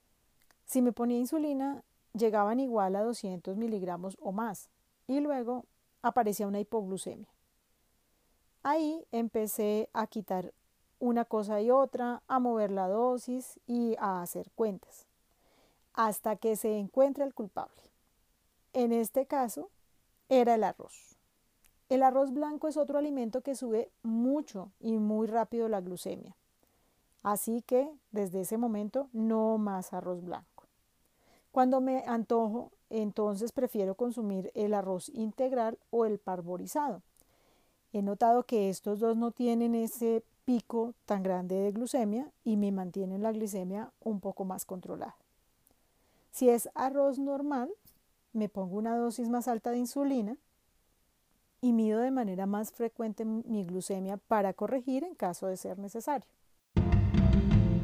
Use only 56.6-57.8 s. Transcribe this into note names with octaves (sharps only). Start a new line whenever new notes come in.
F2
G2
C2 F#2
G3
A2 F3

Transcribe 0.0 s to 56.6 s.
Si me ponía insulina, llegaban igual a 200 miligramos o más y luego aparecía una hipoglucemia. Ahí empecé a quitar una cosa y otra, a mover la dosis y a hacer cuentas, hasta que se encuentre el culpable. En este caso, era el arroz. El arroz blanco es otro alimento que sube mucho y muy rápido la glucemia. Así que desde ese momento no más arroz blanco. Cuando me antojo, entonces prefiero consumir el arroz integral o el parborizado. He notado que estos dos no tienen ese pico tan grande de glucemia y me mantienen la glicemia un poco más controlada. Si es arroz normal, me pongo una dosis más alta de insulina y mido de manera más frecuente mi glucemia para corregir en caso de ser necesario.